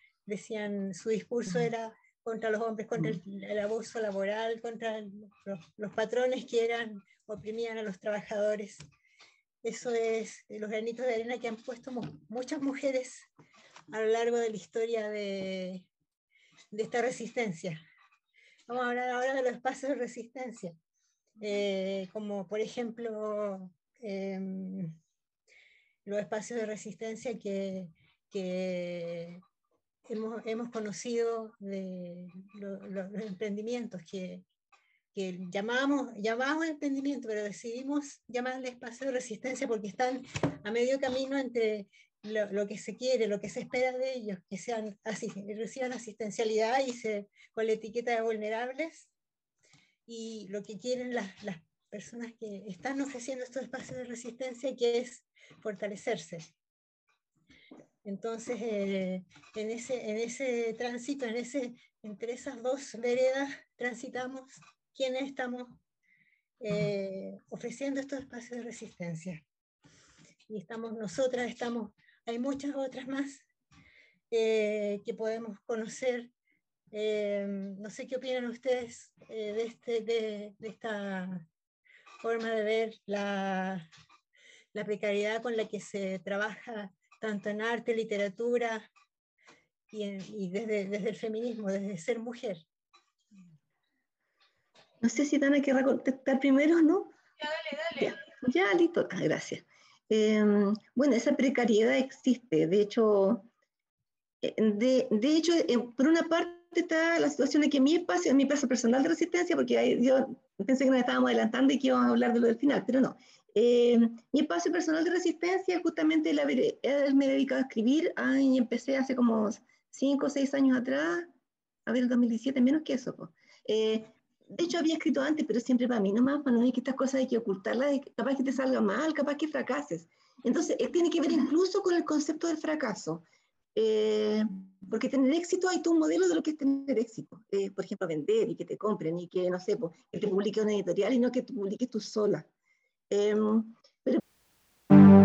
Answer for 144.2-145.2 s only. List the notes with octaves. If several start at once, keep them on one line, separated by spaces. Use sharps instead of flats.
G2 D3 G3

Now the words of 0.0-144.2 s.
decían su discurso era contra los hombres, contra el, abuso laboral, contra los, los, patrones que eran, oprimían a los trabajadores. Eso es los granitos de arena que han puesto muchas mujeres a lo largo de la historia de, de esta resistencia. Vamos a hablar ahora de los espacios de resistencia, eh, como por ejemplo em, los espacios de resistencia que, que hemos, hemos, conocido de los emprendimientos que, que llamábamos, llamábamos emprendimiento, pero decidimos llamarle espacio de resistencia porque están a medio camino entre lo, que se quiere, lo que se espera de ellos, que sean reciban asistencialidad y con la etiqueta de vulnerables, y lo que quieren las, las personas que están ofreciendo estos espacios de resistencia, que es fortalecerse. Entonces, eh, en, ese, en ese tránsito, en ese, entre esas dos veredas, transitamos quienes estamos eh, ofreciendo estos espacios de resistencia. Y estamos nosotras, estamos hay muchas otras más eh, que podemos conocer. Eh, no sé qué opinan ustedes eh, de, este, de, esta forma de ver la, la, precariedad con la que se trabaja tanto en arte, literatura y, y desde, desde, el feminismo, desde ser mujer. No sé si Dana querrá contestar primero, ¿no? Ya, dale, dale. Ya, listo. Ah, gracias. Em, bueno, esa precariedad existe. De hecho, eh, de, de hecho por una parte está la situación de que mi espacio, mi espacio personal de resistencia, porque yo pensé que nos estábamos adelantando y que íbamos a hablar de lo del final, pero no. Em, mi espacio personal de resistencia, justamente la, me he dedicado a escribir y empecé hace como 5 o 6 años atrás, a ver, el 2017, menos que eso. Pues. De hecho, había escrito antes, pero siempre para mí nomás, para no hay que estas cosas hay que ocultarlas, capaz que te salga mal, capaz que fracases. Entonces, tiene que ver incluso con el concepto del fracaso. Eh, porque tener éxito hay todo un modelo de lo que es tener éxito. Eh, por ejemplo, vender y que te compren y que, no sé, que te publique una editorial y no que tú publiques tú sola. Em, pero